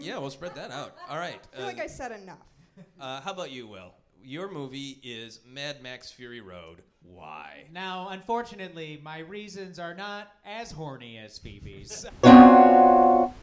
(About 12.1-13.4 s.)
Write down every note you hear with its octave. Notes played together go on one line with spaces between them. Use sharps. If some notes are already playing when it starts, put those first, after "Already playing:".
B3 C4 D4 F4 F#4 C#5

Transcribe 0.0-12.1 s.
Yeah, we'll spread that out. All right. I feel like I said enough. uh, how about you, Will? Your movie is Mad Max Fury Road. Why? Now, unfortunately, my reasons are not as horny as Phoebe's.